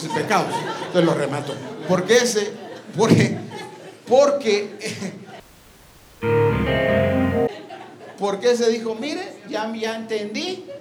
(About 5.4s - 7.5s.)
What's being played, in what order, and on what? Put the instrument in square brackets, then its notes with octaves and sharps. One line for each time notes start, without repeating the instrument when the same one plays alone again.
[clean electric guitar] A2 D3 [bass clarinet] A#4
[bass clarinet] C#2 [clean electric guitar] C3 F3 G#3
[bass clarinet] C#3 [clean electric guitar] C4 C#4 [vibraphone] C5 D#5 E5
[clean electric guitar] F#2 G#3 A#3 [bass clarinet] C3
[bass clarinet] C4
[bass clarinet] A3 [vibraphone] A#4 D#5 F#5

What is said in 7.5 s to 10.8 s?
porque se dijo, mire, ya, ya entendí,